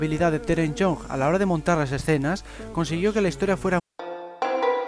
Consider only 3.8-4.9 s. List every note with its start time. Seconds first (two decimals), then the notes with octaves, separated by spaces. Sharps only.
3.99 F3
4.42 C4 E4
4.63 A#4 B4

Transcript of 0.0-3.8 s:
habilidad de Terence Young a la hora de montar las escenas consiguió que la historia fuera